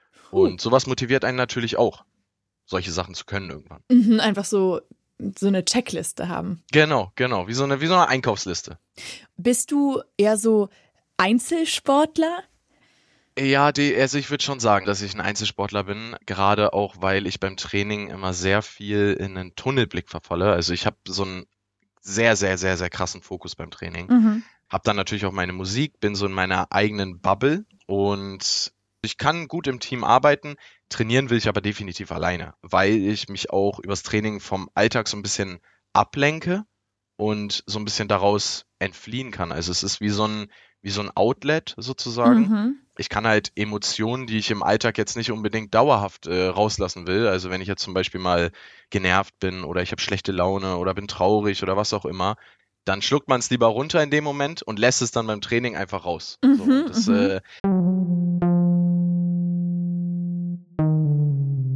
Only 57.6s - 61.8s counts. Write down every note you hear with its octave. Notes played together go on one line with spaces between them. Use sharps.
G3
F#3
F3
F#3
F3
F3
D#3
D3
C#3
C3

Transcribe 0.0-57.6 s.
Und sowas motiviert einen natürlich auch, solche Sachen zu können irgendwann. Mhm. Einfach so, so eine Checkliste haben. Genau, genau, wie so eine, wie so eine Einkaufsliste. Bist du eher so Einzelsportler? Ja, die, also ich würde schon sagen, dass ich ein Einzelsportler bin, gerade auch, weil ich beim Training immer sehr viel in einen Tunnelblick verfalle. Also ich habe so einen sehr, sehr, sehr, sehr krassen Fokus beim Training. Mhm. Hab dann natürlich auch meine Musik, bin so in meiner eigenen Bubble und ich kann gut im Team arbeiten. Trainieren will ich aber definitiv alleine, weil ich mich auch übers Training vom Alltag so ein bisschen ablenke und so ein bisschen daraus entfliehen kann. Also es ist wie so ein, wie so ein Outlet sozusagen Mhm. ich kann halt Emotionen, die ich im Alltag jetzt nicht unbedingt dauerhaft äh, rauslassen will. Also wenn ich jetzt zum Beispiel mal genervt bin oder ich habe schlechte Laune oder bin traurig oder was auch immer, dann schluckt man es lieber runter in dem Moment und lässt es dann beim Training einfach raus. so, Mhm, und das, mhm. äh,